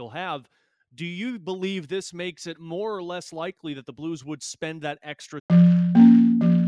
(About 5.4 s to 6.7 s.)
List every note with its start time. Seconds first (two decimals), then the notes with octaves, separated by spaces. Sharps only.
5.50 F3
5.95 A#3 C#4
6.41 F3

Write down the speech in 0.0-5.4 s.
you'll have, do you believe this makes it more or less likely that the Blues would spend that extra